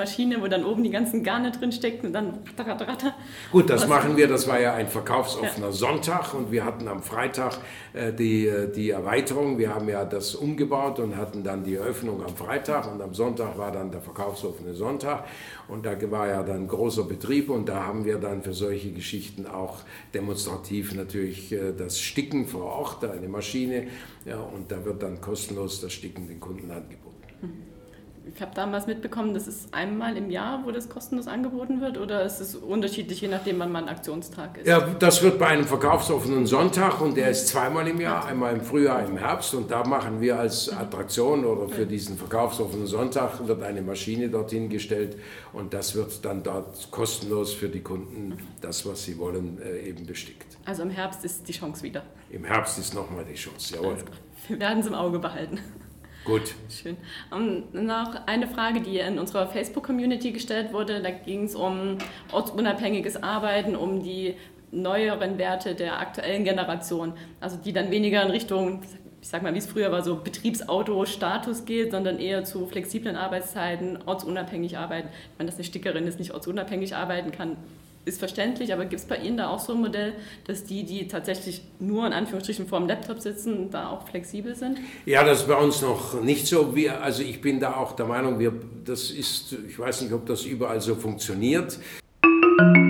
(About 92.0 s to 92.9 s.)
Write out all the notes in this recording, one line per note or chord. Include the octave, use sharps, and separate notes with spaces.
E4
F4
F3
C#4